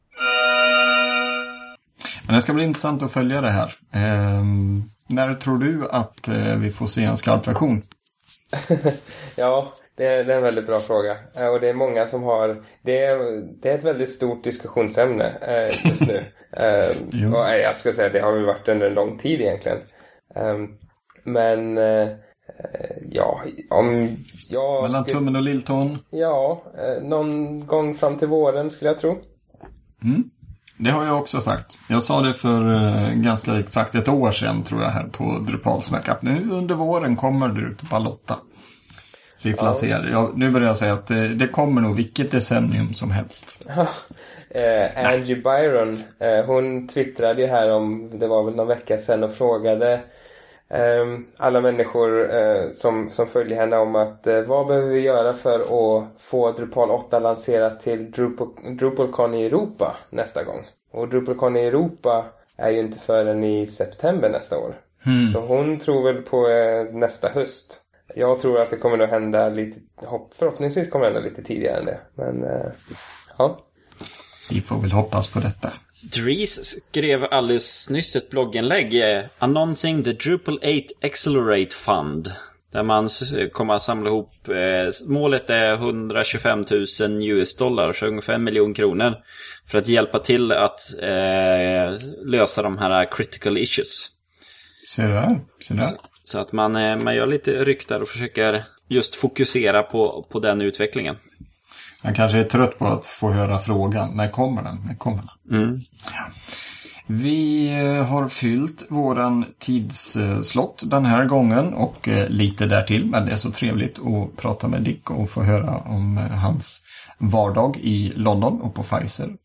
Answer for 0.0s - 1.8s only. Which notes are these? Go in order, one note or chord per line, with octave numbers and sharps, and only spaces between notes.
B3 D#5 D#6 F6 F#6 D7